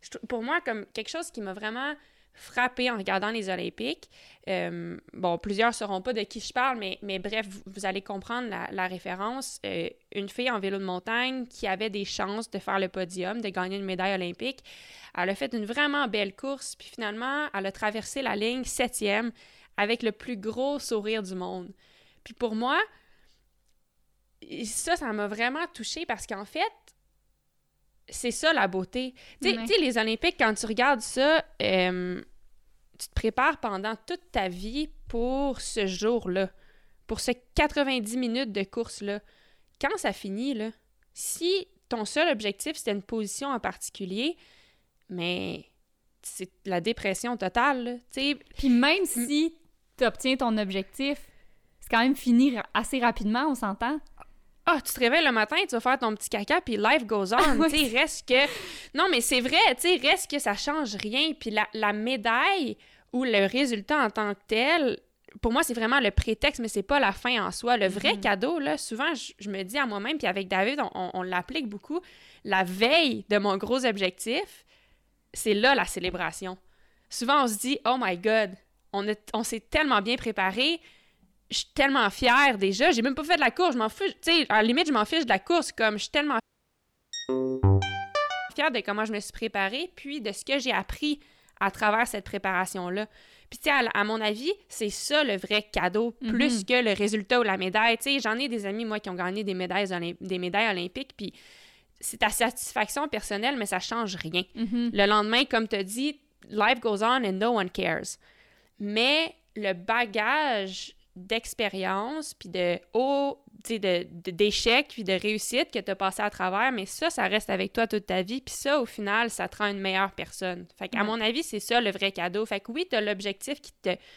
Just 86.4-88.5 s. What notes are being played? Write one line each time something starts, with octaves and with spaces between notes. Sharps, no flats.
A#6
C3
G2
G5
D5
F#5